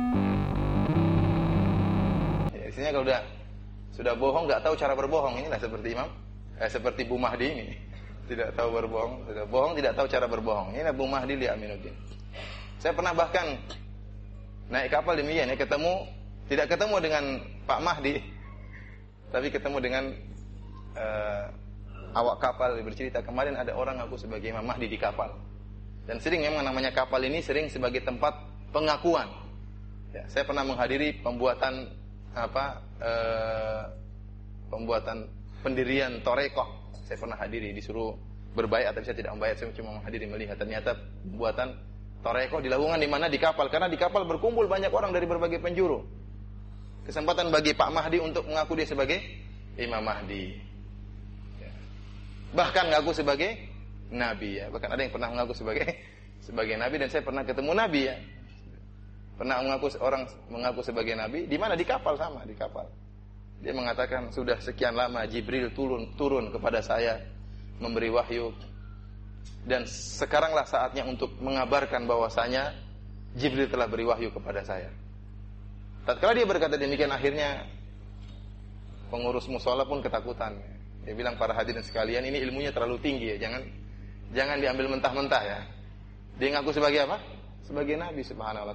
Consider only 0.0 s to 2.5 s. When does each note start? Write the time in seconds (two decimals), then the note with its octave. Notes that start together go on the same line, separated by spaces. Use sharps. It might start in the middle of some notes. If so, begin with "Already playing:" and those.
Already playing: B3
0.14 G2
0.34 G1
0.55 G1
0.75 G2
0.88 D#3
0.95 G2 E3
1.15 G1
1.35 G1
1.56 G2
1.76 G2
1.96 G1
2.16 G1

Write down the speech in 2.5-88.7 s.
Ya, isinya kalau udah sudah bohong nggak tahu cara berbohong inilah seperti Imam eh, seperti Bu Mahdi ini tidak tahu berbohong, sudah bohong tidak tahu cara berbohong. Ini Bu Mahdi li Aminuddin. Saya pernah bahkan naik kapal demikian ya ketemu tidak ketemu dengan Pak Mahdi tapi ketemu dengan uh, awak kapal bercerita kemarin ada orang aku sebagai Imam Mahdi di kapal dan sering memang namanya kapal ini sering sebagai tempat pengakuan Ya, saya pernah menghadiri pembuatan apa eh, pembuatan pendirian torekoh. Saya pernah hadiri disuruh berbayat tapi saya tidak membayar saya cuma menghadiri melihat ternyata pembuatan torekoh dilakukan di mana di kapal karena di kapal berkumpul banyak orang dari berbagai penjuru. Kesempatan bagi Pak Mahdi untuk mengaku dia sebagai Imam Mahdi. Ya. Bahkan mengaku sebagai Nabi ya. Bahkan ada yang pernah mengaku sebagai sebagai Nabi dan saya pernah ketemu Nabi ya pernah mengaku orang mengaku sebagai nabi di mana di kapal sama di kapal dia mengatakan sudah sekian lama Jibril turun turun kepada saya memberi wahyu dan sekaranglah saatnya untuk mengabarkan bahwasanya Jibril telah beri wahyu kepada saya. Tatkala dia berkata demikian akhirnya pengurus musola pun ketakutan. Dia bilang para hadirin sekalian ini ilmunya terlalu tinggi ya, jangan jangan diambil mentah-mentah ya. Dia ngaku sebagai apa? sebagai nabi subhanallah.